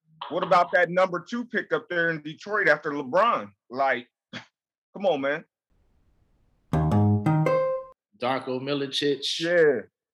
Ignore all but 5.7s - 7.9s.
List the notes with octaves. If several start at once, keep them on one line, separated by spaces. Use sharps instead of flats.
D#2
G#2
D#3
C5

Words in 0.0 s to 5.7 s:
what about that number two pick up there in Detroit after LeBron? Like, come on, man.